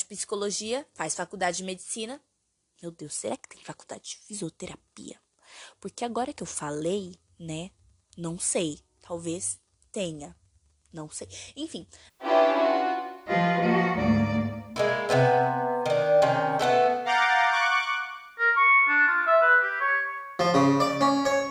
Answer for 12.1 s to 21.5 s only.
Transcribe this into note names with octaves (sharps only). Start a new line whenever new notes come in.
C#4 D4 E4 F4 G4 B4
F4 F#4
F3 F4 G4 B4 D#5
F3 A#3 F#4
D2 G#2 A#3 D5
G#3 A#3 E4
C3 F#3 B3 E5
D#3 D4
C3 D#3 C#4
A3 B3 E4 A4
F5 F#5 A#5 D6 G6 A6
C#6 D6 F#6
A#4
C#6
D4
F4
E5
B4
G4
C#5
F3
C#3
D5
C#4
C#5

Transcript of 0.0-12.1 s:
de psicologia, faz faculdade de medicina. Meu Deus, será que tem faculdade de fisioterapia? Porque agora que eu falei, né? Não sei. Talvez tenha. Não sei. Enfim,